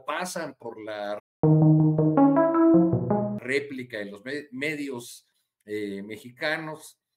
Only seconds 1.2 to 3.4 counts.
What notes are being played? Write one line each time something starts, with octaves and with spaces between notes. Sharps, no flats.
D#3
D#3
D#3
D#3
C#4
E4
E4
F3
B2
G#3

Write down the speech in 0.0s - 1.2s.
pasan por la